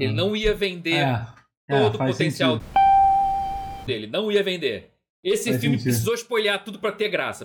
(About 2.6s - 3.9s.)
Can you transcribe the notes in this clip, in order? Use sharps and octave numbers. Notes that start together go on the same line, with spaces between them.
G5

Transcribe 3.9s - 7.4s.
dele. Não ia vender. Esse Faz filme sentido. precisou espolhar tudo pra ter graça.